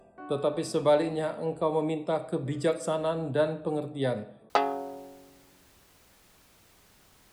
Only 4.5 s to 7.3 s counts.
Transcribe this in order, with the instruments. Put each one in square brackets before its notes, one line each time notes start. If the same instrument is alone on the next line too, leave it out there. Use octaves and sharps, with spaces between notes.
[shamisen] C#3 F#3